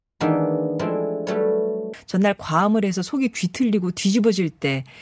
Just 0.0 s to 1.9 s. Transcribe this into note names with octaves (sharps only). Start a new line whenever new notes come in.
D#3 E3 G#3 A#3 B3 D4
F3 G#3 A3 C4 D4 E4
F#3 G3 A3 A4 B4 C#5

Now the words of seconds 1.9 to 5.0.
전날 과음을 해서 속이 귀틀리고 뒤집어질 때